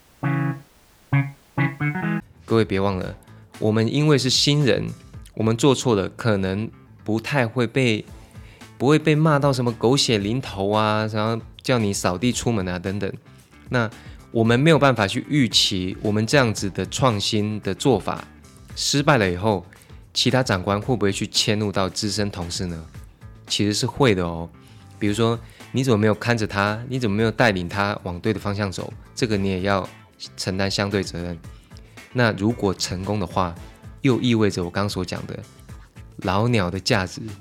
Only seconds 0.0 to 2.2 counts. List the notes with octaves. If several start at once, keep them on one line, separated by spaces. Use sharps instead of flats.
C#3 E3
C#3
C#3 E3
D3
F#3
E3 G#3